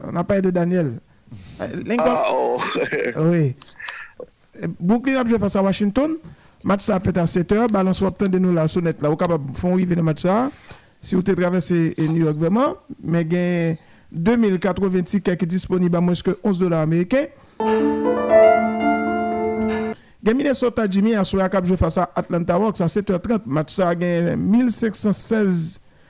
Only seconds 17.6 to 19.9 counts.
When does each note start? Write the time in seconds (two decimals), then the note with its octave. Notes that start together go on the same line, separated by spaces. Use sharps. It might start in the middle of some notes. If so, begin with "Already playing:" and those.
Already playing: A3 A4
17.79 D4
18.04 F4 B4
18.17 D5
18.29 A4 E5
18.43 F5
18.55 A3
18.80 D4 F5
19.07 F4
19.32 A4
19.57 A3